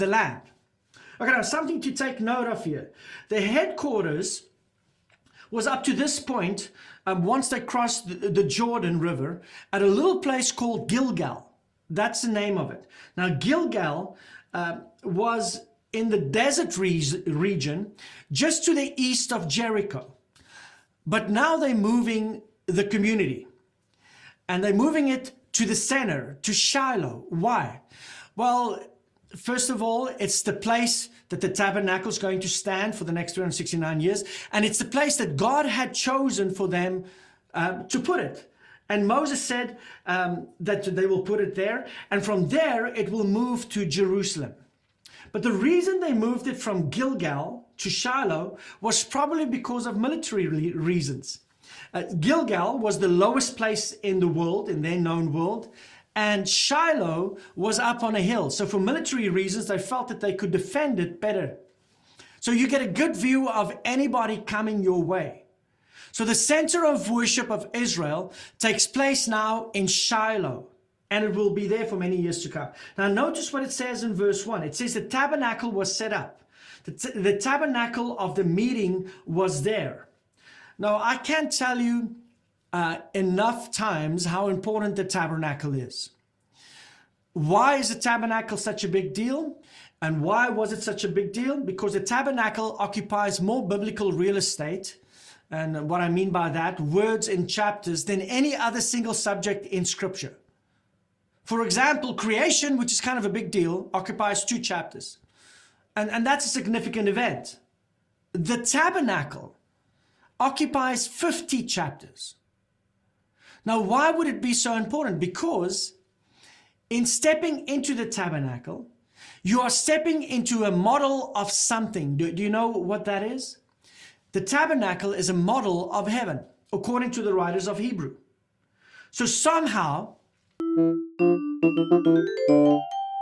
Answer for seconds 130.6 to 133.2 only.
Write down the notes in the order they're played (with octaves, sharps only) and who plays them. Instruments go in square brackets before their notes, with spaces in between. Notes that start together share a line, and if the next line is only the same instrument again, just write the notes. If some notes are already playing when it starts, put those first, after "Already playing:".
Already playing: [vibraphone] E4
[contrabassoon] E3
[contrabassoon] F3 [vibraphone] D4
[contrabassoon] E3 [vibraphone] D4
[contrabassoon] E3 [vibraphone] E4
[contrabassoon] F3 [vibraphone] D4
[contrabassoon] E3 [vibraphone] F4
[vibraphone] G4
A4
C5
[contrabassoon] D3 [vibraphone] D5
[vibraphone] G5
F5
G5